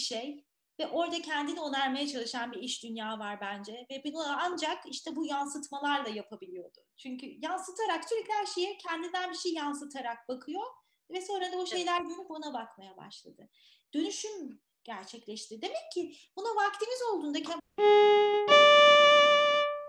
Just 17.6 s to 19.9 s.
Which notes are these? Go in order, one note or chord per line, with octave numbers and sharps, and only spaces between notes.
G#4
D5